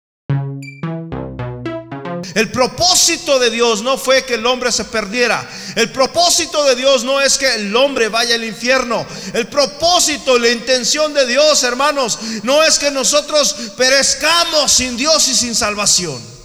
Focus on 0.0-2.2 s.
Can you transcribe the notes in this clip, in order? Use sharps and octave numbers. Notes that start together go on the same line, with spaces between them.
C#3
D7
E3
C2
B2
E4
C#3
F3